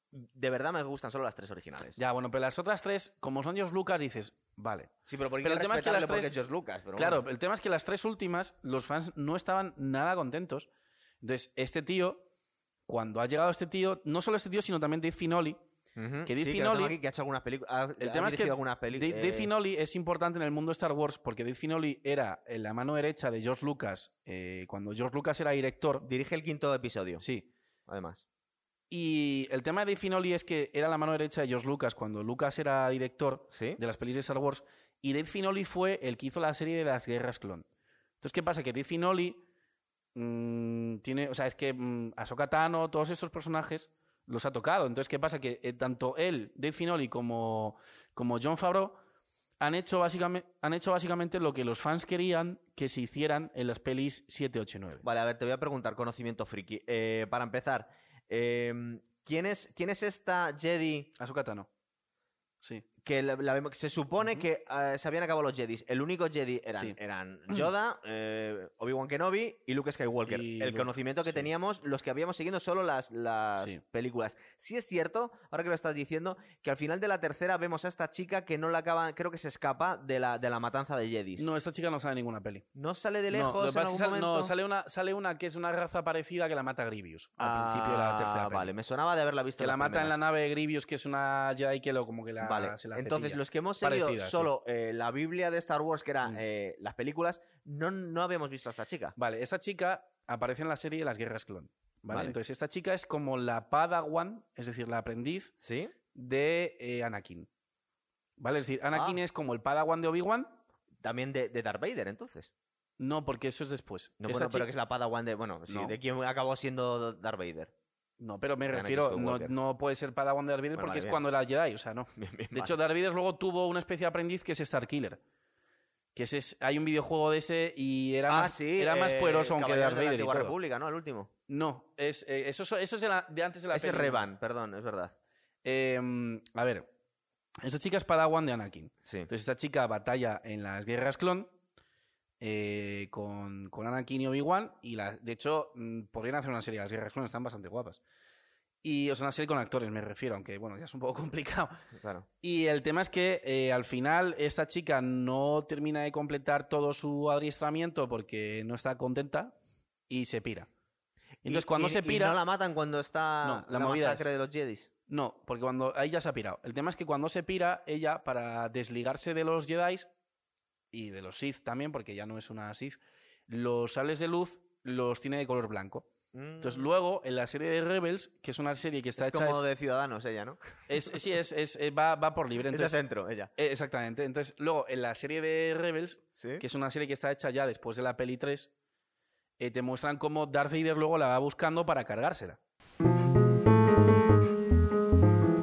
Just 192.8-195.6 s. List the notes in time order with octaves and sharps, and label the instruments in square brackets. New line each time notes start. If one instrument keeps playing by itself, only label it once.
[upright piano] E3
[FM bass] B2 [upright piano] F3
[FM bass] C3
[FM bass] B2 [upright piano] G#3
[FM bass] A2 [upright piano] A3
[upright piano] G#3
[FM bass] G#2
[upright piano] A3
[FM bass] G#2 [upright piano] G#3
[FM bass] E2
[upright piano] G#3
[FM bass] F2
[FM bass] G#2 [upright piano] F3
[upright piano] E3